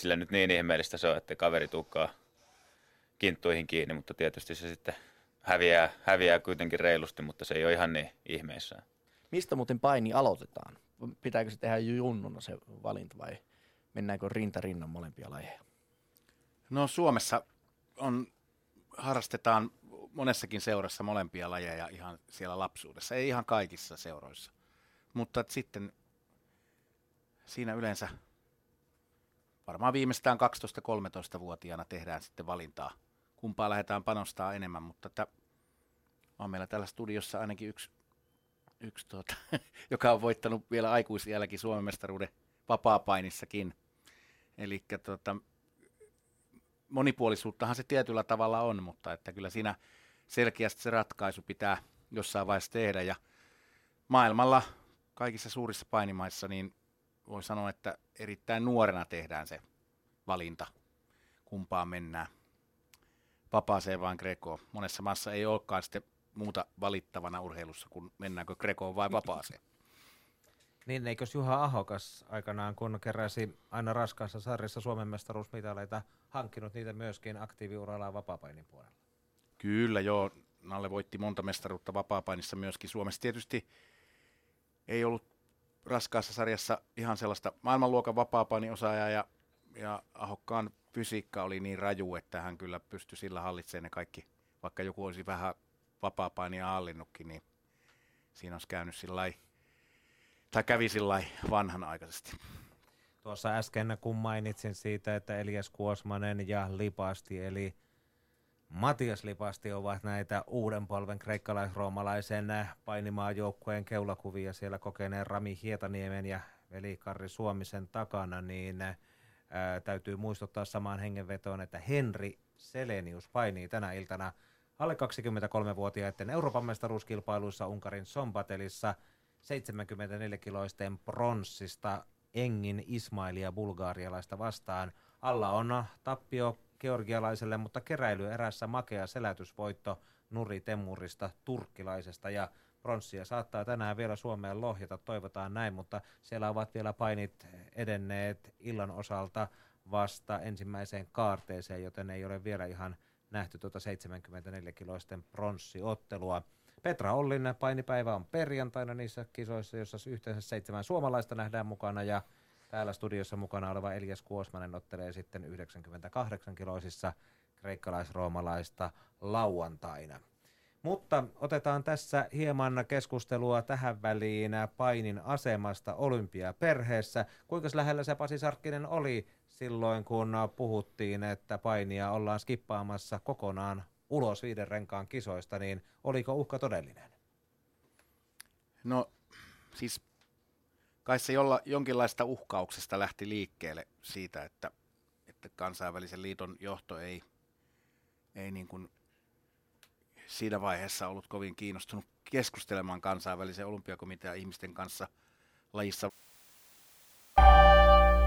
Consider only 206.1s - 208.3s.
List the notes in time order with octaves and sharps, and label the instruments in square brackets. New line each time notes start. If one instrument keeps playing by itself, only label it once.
[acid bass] A#1 [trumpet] D5 [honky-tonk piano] G5